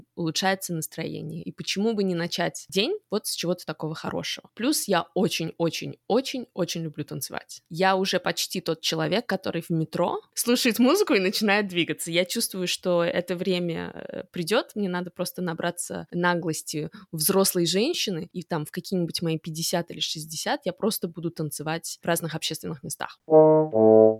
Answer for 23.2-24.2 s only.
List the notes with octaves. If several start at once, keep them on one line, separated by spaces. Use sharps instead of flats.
D#3
A2